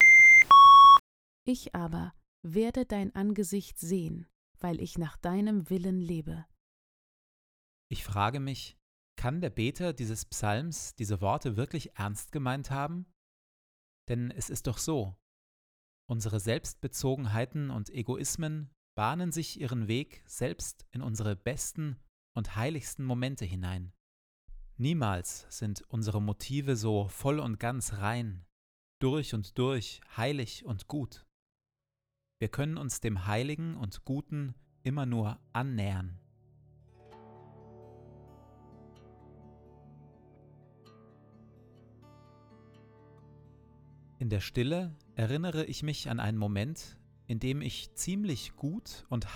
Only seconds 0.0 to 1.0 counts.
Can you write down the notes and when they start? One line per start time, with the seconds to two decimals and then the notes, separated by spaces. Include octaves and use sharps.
0.01 C7
0.51 C#6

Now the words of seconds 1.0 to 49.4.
Ich aber werde dein Angesicht sehen, weil ich nach deinem Willen lebe. Ich frage mich, kann der Beter dieses Psalms diese Worte wirklich ernst gemeint haben? Denn es ist doch so, unsere Selbstbezogenheiten und Egoismen bahnen sich ihren Weg selbst in unsere besten und heiligsten Momente hinein. Niemals sind unsere Motive so voll und ganz rein, durch und durch heilig und gut. Wir können uns dem Heiligen und Guten immer nur annähern. In der Stille erinnere ich mich an einen Moment, in dem ich ziemlich gut und